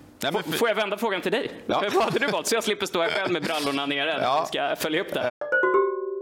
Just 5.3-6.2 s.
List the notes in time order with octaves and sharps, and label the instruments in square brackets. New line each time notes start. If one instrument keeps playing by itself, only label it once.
[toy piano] D5
C5
F#4
G4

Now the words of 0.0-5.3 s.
Nej, men... Får jag vända frågan till dig? Ja. Vad hade du valt? Så jag slipper stå här själv med brallorna nere. Ja. Ska följa upp det.